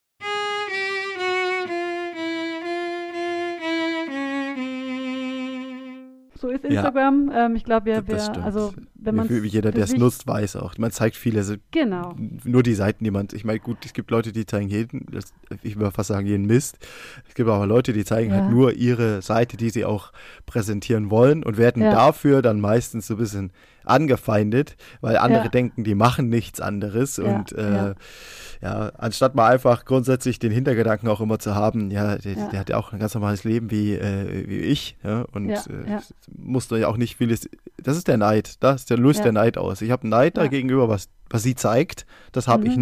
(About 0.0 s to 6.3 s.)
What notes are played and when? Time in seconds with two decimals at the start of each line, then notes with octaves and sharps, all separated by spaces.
0.22 G#4
0.70 G4
1.18 F#4
1.68 F4
2.16 E4
2.64 F4
3.13 F4
3.61 E4
4.10 C#4
4.59 C4